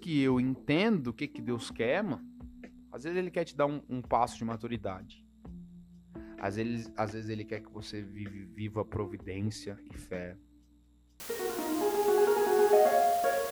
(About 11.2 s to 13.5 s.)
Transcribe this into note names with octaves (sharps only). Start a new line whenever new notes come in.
A#4
F#4
F4
D#4
F4
G#4
G#4
F#4
G#4
A#4
G#4
F#4
G#4
D#5 F#5
C#5 F5
A#4 C#5